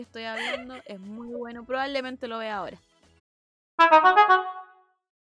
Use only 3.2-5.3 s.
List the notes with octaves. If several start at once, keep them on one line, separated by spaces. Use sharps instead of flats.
E4
D#4
F#4
G#4
F#4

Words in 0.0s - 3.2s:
estoy hablando. Es muy bueno. Probablemente lo vea ahora.